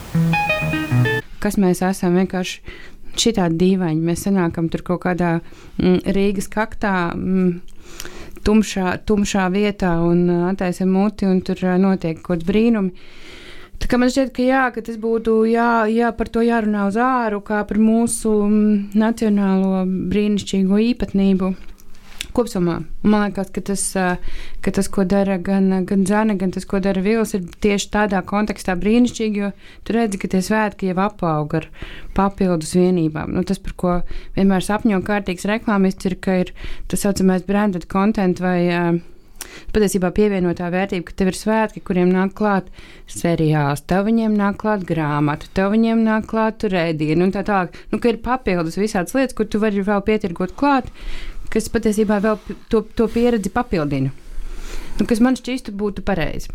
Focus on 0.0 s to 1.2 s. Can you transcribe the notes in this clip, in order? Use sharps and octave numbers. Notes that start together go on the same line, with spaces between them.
E3
G#5
D#5
D#2
D#4
B2
A4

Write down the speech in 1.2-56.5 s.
kas mēs esam. Vienkārši šitādi dīvaini. Mēs sanākam tur kaut kādā mm, Rīgas kaktā. Mm, Tumšā, tumšā vietā un attaisam muti, un tur notiek kaut kāds brīnums. Tā kā man šķiet, ka, jā, ka tas būtu jā, jā, par to jārunā uz āru, kā par mūsu mm, nacionālo brīnišķīgo īpatnību kopumā. Man liekas, ka tas, ka tas, ko dara gan, gan Zana, gan tas, ko dara Vils, ir tieši tādā kontekstā brīnišķīgi, jo tu redzi, ka tie svētki jau apaug ar papildus vienībām. Nu, tas, par ko vienmēr sapņo kārtīgs reklāmists, ir, ka ir tas saucamais branded content vai patiesībā pievienotā vērtība, ka tev ir svētki, kuriem nāk klāt seriāls, tev viņiem nāk klāt grāmatu, tev viņiem nāk klāt rēdienu un tā tālāk. Nu, ka ir papildus visādas lietas, kur tu vari vēl pietirgot klāt, kas patiesībā vēl to, to pieredzi papildina. Nu, kas man šķistu būtu pareizi.